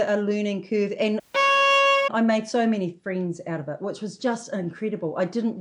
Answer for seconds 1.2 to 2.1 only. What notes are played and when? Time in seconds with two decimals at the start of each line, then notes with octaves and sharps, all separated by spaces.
1.35 C#5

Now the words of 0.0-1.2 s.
a, a learning curve, and